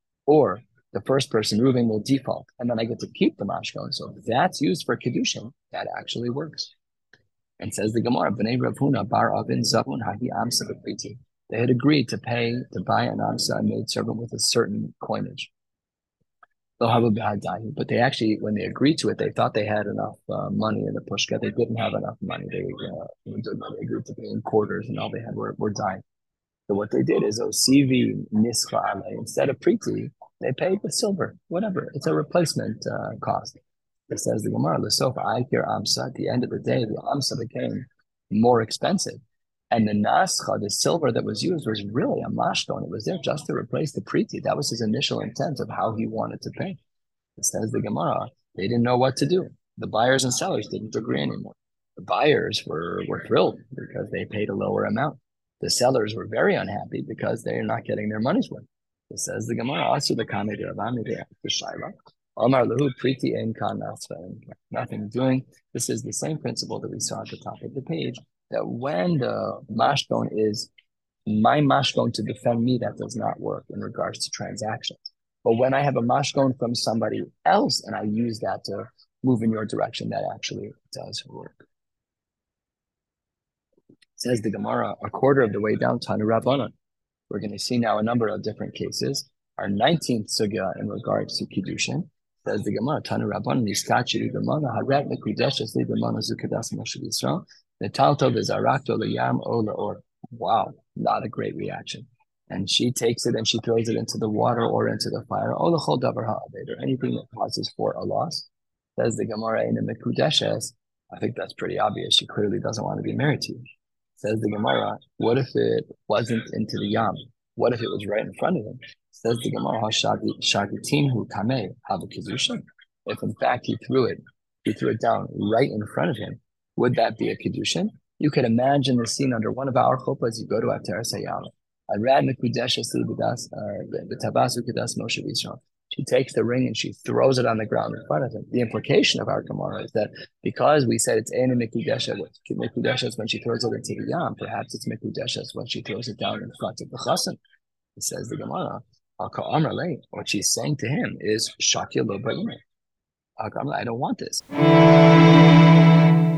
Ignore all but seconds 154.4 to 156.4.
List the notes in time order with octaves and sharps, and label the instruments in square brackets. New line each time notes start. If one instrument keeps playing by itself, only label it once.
[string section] D3 E3 E4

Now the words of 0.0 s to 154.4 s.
or the first person, Reuven, will default, and then I get to keep the mashkon. So if that's used for kedushin, that actually works. And says the Gemara, Bnei Rav Huna bar Avin Zavun Hahi Amsa They had agreed to pay to buy an Amsa, a maid servant with a certain coinage. But they actually, when they agreed to it, they thought they had enough uh, money in the pushka. They didn't have enough money. They, uh, they agreed to pay in quarters, and all they had were, were dying. So what they did is OCV nischa instead of priti, they paid with silver, whatever. It's a replacement uh, cost. It says the Gemara, I hear Amsa. At the end of the day, the Amsa became more expensive. And the nascha, the silver that was used, was really a mashkon. It was there just to replace the priti. That was his initial intent of how he wanted to pay. It says the Gemara, they didn't know what to do. The buyers and sellers didn't agree anymore. The buyers were, were thrilled because they paid a lower amount. The sellers were very unhappy because they're not getting their money's worth. It says the Gemara, also the Kameh the Shaila. Omar Lahu Priti Enkan Nothing doing. This is the same principle that we saw at the top of the page that when the mashkon is my mashkon to defend me, that does not work in regards to transactions. But when I have a mashkon from somebody else and I use that to move in your direction, that actually does work. Says the Gemara, a quarter of the way down, Tanu Rabbanon. We're going to see now a number of different cases. Our 19th sugya in regards to Kiddushin says the Gemara, Tana Rabban, Nishkachi Gemara, Haret Mekudesh, Esli Gemara, Zukadas Moshe Yisrael, the Talto, the Zarakto, the Yam, Ola, or wow, not a great reaction. And she takes it and she throws it into the water or into the fire, Ola Chol Davar or anything that causes for a loss. Says the Gemara in the Mekudeshes, I think that's pretty obvious. She clearly doesn't want to be married to you. Says the Gemara, what if it wasn't into the Yam? What if it was right in front of him? Says the Gemara, Shagitim hu kameh have a. If in fact he threw it, he threw it down right in front of him, would that be a kedushin? You could imagine the scene under one of our chuppahs. You go to Ateres Hayam. I read Mekudesh the uh, Tabasu Kedas Moshe. She takes the ring and she throws it on the ground in front of him. The implication of our Gemara is that because we said it's Ena Mikudesha, Mikudesha when she throws it into the Yam, perhaps it's Mikudesha when she throws it down in front of the Chassan. It says the Gemara, what she's saying to him is Shakya lo I don't want this.